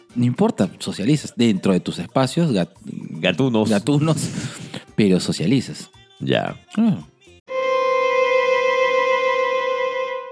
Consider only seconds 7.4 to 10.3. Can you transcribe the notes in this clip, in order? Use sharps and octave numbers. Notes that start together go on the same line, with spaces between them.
B4 C5